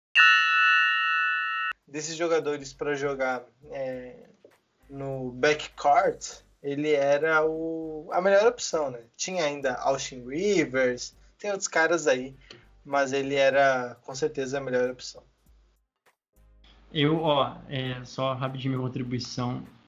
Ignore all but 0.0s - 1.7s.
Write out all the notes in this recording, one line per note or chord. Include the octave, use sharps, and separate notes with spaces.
E6 F#6 A6 A#6 E7 F7